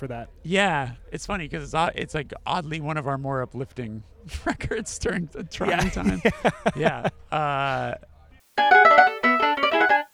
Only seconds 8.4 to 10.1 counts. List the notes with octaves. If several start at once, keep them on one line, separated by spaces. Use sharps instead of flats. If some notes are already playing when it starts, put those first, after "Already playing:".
D4 G#5
G#4 F#5
E5
D4
F#5
A4
B3 E5
D4 A4
C#4
D5
E4 G#4 E5
F#5
D4 G#5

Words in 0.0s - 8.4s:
for that. Yeah, it's funny because it's odd- it's like oddly one of our more uplifting records during the trying time. yeah, uh,